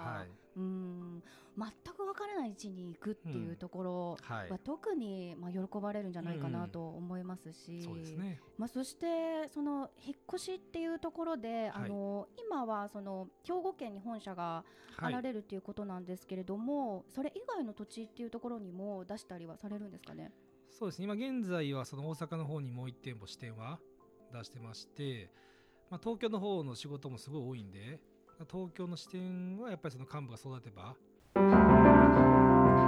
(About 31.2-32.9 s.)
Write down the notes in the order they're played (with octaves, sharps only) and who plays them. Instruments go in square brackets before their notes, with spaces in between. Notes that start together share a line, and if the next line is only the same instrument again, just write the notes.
[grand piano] G3
D2
C3
D4
D4
C3
G3
F4
C3